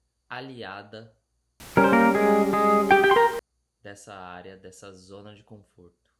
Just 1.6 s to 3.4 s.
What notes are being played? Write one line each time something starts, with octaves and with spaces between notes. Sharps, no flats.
G3 C#4 A#4
C5
A#3 A#4
G#3 G#4
G#3 G#4
G4 G5
G4 G5
C6
A#4 A#5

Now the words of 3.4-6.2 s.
dessa área, dessa zona de conforto.